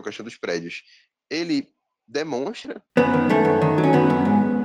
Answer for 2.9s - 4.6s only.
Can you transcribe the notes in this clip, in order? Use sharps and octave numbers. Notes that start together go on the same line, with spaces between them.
F#2 B3
D#3
F#2 A3
F#2
D#3
F#3
C#4
F#2 B3
F#2
G#2